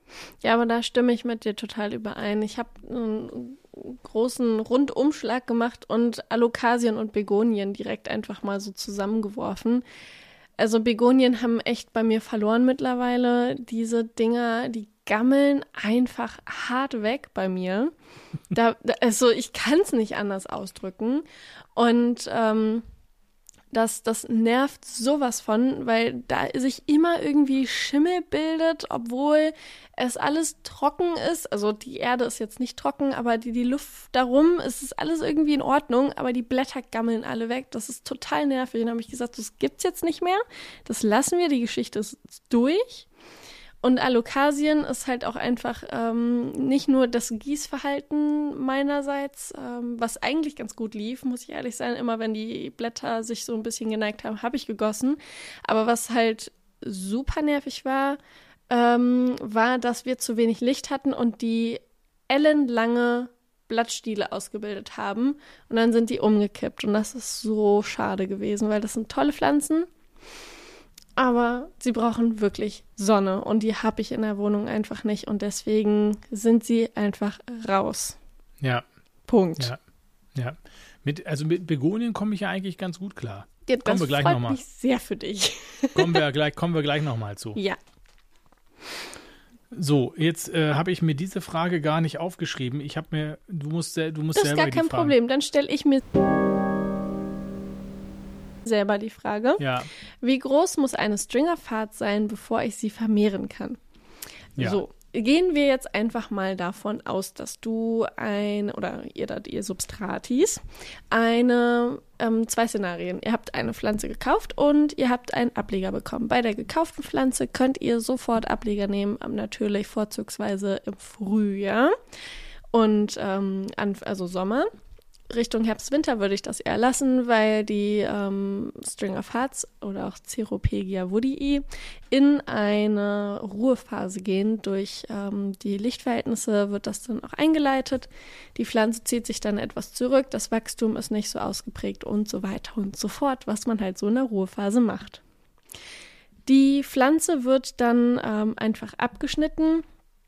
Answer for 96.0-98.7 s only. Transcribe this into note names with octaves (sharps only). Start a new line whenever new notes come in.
D#3 G3 C4 D#4 G4 C#5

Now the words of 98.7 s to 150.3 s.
selber die Frage, Ja, wie groß muss eine Stringerfahrt sein, bevor ich sie vermehren kann? ja. So, gehen wir jetzt einfach mal davon aus, dass du ein, oder ihr, ihr Substratis, eine, ähm, zwei Szenarien. Ihr habt eine Pflanze gekauft und ihr habt einen Ableger bekommen. Bei der gekauften Pflanze könnt ihr sofort Ableger nehmen, ähm, natürlich vorzugsweise im Frühjahr und ähm, also Sommer. Richtung Herbst, Winter würde ich das eher lassen, weil die ähm, String of Hearts oder auch Ceropegia woodii in eine Ruhephase gehen. Durch ähm, die Lichtverhältnisse wird das dann auch eingeleitet. Die Pflanze zieht sich dann etwas zurück, das Wachstum ist nicht so ausgeprägt und so weiter und so fort, was man halt so in der Ruhephase macht. Die Pflanze wird dann ähm, einfach abgeschnitten